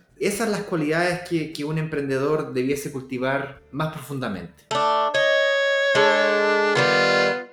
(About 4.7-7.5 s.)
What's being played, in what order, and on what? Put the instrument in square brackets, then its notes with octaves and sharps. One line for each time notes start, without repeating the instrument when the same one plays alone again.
[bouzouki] A3 D4
[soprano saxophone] C#5 [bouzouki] D#5
[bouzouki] G#3 A4 [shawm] D4
[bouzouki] D#3 F#3 G3 [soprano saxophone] B3 [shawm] F4